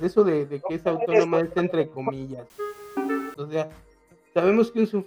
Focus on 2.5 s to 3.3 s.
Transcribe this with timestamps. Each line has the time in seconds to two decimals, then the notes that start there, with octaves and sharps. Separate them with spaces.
2.59 G#4
2.96 C#4 G4
3.09 A4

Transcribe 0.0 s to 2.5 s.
Eso de, de que es autónoma es entre comillas.